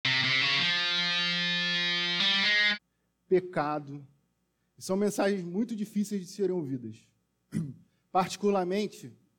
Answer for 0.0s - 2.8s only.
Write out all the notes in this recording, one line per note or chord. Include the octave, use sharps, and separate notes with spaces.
C3
C3
C#3
F3
G3
G#3